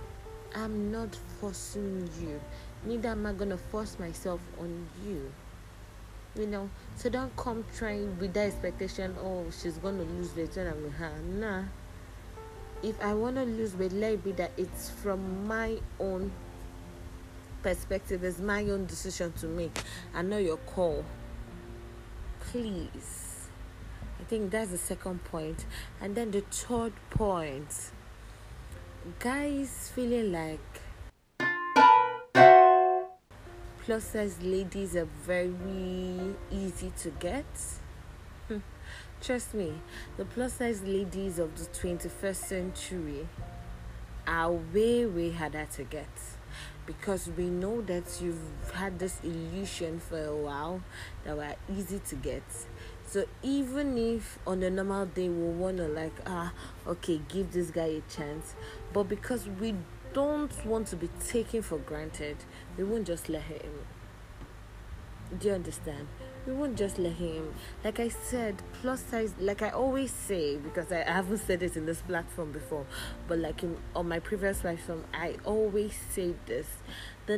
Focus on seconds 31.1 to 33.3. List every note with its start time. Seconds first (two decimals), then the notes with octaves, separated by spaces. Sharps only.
31.40 F4
31.76 A#4 B4 A5
32.35 F4 F#4 C5 E5 F#5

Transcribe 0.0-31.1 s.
I'm not forcing you. Neither am i gonna force myself on you. You know so don't come trying with that expectation oh she's gonna lose weight and i'm with her. Nah. If i want to lose weight let it be that it's from my own perspective is my own decision to make I know your call. Please. I think that's the second point. And then the third point guys feeling like